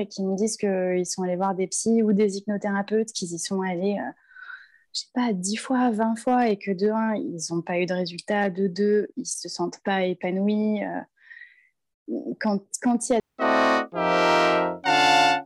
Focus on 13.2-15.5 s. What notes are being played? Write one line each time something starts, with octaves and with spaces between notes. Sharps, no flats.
A3 C4 E4 F#4 D5 D#5
F2 F3 D#4 G4 A#4 E5
D3 C#4 F4 F5 F#5 A5